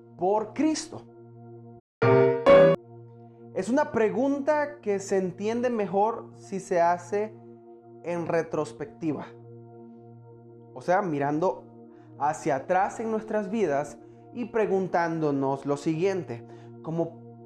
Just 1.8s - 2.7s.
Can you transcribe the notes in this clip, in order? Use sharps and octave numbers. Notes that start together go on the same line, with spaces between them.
C3 A#4
E3 G3 B3 D4 C#5